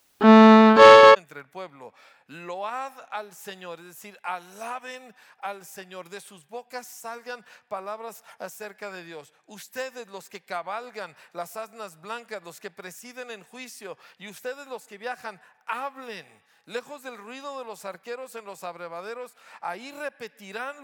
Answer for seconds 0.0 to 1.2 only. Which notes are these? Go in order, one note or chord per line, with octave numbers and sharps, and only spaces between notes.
A3
A4 C#5